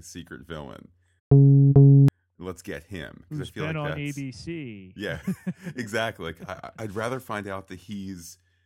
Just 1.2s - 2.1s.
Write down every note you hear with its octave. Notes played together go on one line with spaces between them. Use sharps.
C#3
C#3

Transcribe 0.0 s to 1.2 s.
secret villain."